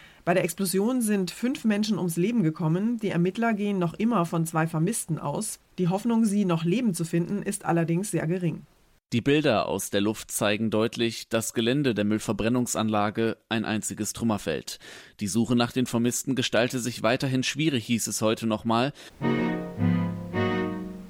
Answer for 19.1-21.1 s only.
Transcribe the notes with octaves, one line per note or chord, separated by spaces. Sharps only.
C#3 F3 A#3 D#4 F#4
G#2 F3 B3
G#2 F#3 A#3 D#4 F#4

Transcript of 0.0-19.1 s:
Bei der Explosion sind fünf Menschen ums Leben gekommen. Die Ermittler gehen noch immer von zwei Vermissten aus. Die Hoffnung, sie noch lebend zu finden, ist allerdings sehr gering. Die Bilder aus der Luft zeigen deutlich, das Gelände der Müllverbrennungsanlage ein einziges Trümmerfeld. Die Suche nach den Vermissten gestalte sich weiterhin schwierig, hieß es heute nochmal.